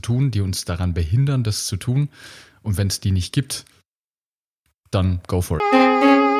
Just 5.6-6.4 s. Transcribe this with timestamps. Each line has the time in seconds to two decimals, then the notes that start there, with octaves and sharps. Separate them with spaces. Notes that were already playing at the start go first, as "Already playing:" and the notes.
Already playing: G#4
5.72 C4
6.02 C#4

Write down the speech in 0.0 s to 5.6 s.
tun, die uns daran behindern, das zu tun? Und wenn es die nicht gibt, dann go for